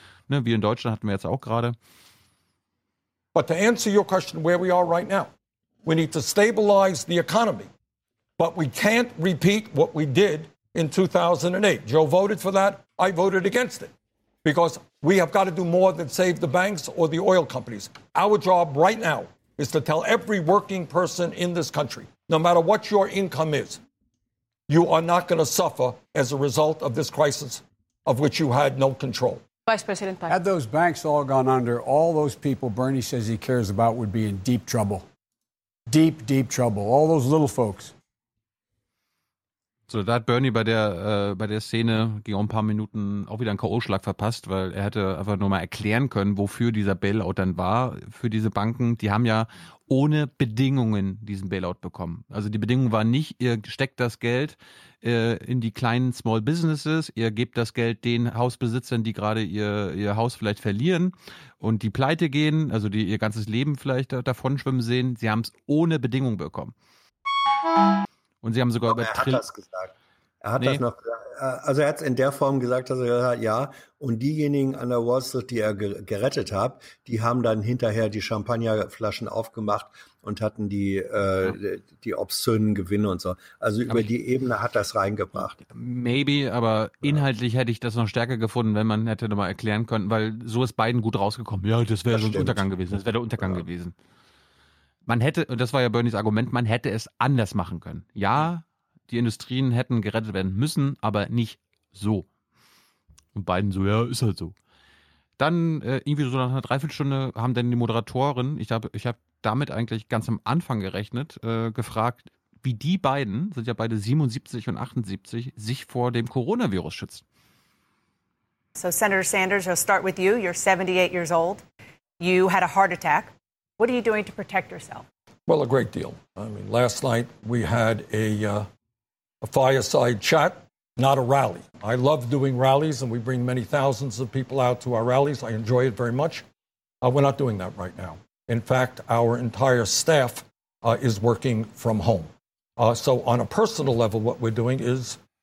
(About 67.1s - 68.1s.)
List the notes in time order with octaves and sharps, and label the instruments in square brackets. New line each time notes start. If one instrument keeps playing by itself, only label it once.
[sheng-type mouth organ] C#6
[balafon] G#5
[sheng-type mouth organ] E4
[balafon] G3 G#5